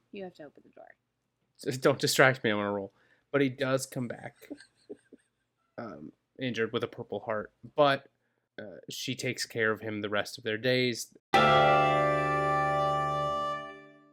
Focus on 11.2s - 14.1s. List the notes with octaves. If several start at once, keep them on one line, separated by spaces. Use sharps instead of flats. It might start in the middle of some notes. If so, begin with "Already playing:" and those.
D2 G4 D5 E5 F5